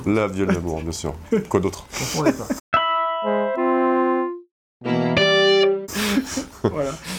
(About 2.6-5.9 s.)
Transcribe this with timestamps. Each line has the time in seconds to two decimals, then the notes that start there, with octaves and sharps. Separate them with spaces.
2.74 E5 B5
3.25 G#3 C5
3.57 C4 F4
4.84 B2 E3 A#3 E4
5.18 G3 G4 D5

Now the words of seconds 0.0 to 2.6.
La viol d'amour, bien sûr. Quoi d'autre